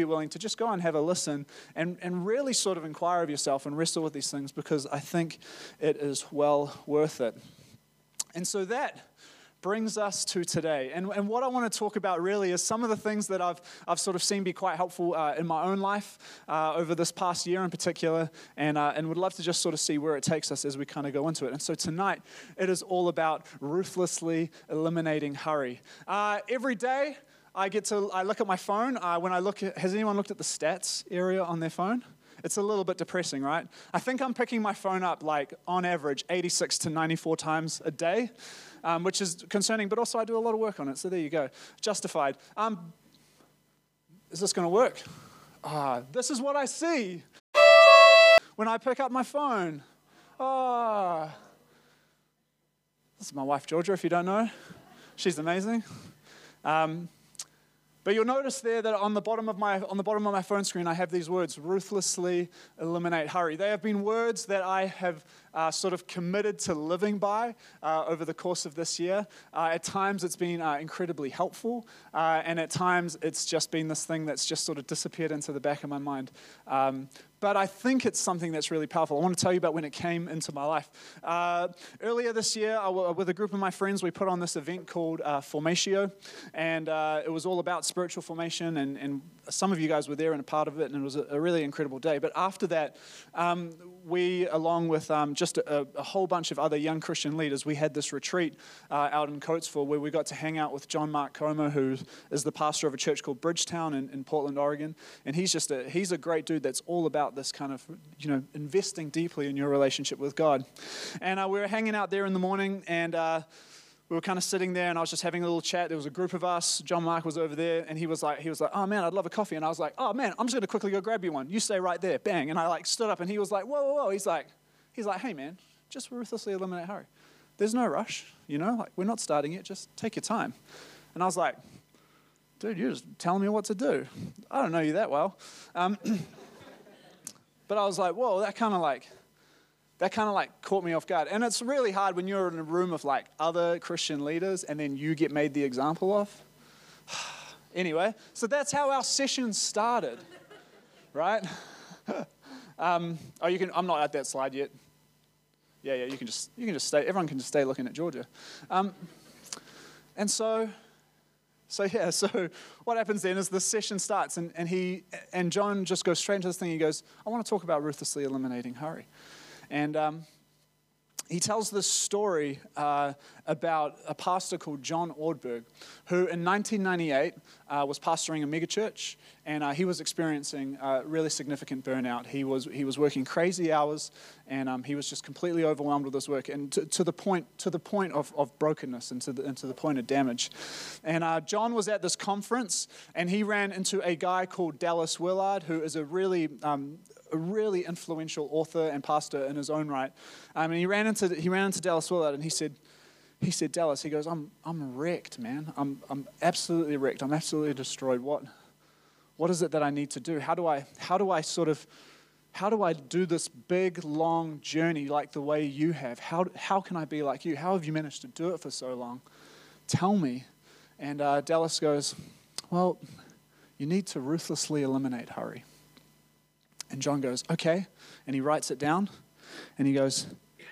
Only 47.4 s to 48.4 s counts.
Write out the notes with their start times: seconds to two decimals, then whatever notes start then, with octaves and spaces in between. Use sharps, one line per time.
47.55 D5 E5
47.86 C#5